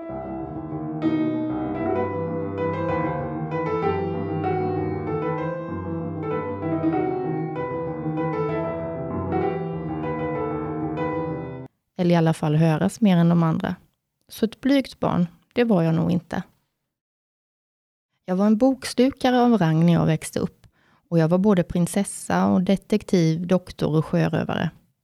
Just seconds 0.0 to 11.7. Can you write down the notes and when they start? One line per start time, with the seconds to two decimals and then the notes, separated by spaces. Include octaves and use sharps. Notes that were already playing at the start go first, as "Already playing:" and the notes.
Already playing: E4
0.09 C2
0.25 C2
0.40 D#2
0.55 D#2
0.72 D#2
0.87 D#3
1.02 B2 D#4
1.18 B2
1.34 B2
1.50 C2
1.64 G2
1.75 G2 E4
1.86 F#4
1.95 G2 B4
2.11 E3
2.27 G2
2.42 G2
2.58 E3 B4
2.73 E3 C5
2.88 D#2 B4
3.04 D#2 C5
3.20 D#2
3.35 D#3
3.51 E3 B4
3.66 E3 A4
3.82 F#2 G4
3.97 E3
4.14 G2
4.28 D#3
4.44 D#3 F#4
4.60 G2
4.76 D#2
4.91 D#2
5.07 D#3 A4
5.22 D#3 B4
5.38 E3 C5
5.53 E3
5.68 F#2
5.85 E3
6.00 G2
6.16 D#3
6.23 A4
6.31 G2 B4
6.46 G2
6.62 D#3 E4
6.72 D#4
6.78 E2
6.83 D#4
6.92 C3 F#4
7.09 C3
7.24 D#3
7.39 D#3
7.54 C3 B4
7.71 E2
7.87 D#2
8.02 D#3
8.17 D#3 B4
8.32 D#3 A4
8.48 E2 E4
8.64 E2 E4
8.79 E2
8.95 C3
9.10 F#2
9.27 E3
9.32 F#4
9.41 E3 G4
9.57 E3
9.73 D#2
9.88 D#2
10.03 D#2 B4
10.19 D#2 B4
10.35 D#2 A4
10.50 D#2
10.65 D#2
10.82 D#2
10.97 D#3 B4
11.12 E2
11.28 C3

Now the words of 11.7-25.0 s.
Eller i alla fall höras mer än de andra. Så ett blygt barn, det var jag nog inte. Jag var en bokstukare av rang när jag växte upp och jag var både prinsessa och detektiv, doktor och sjörövare.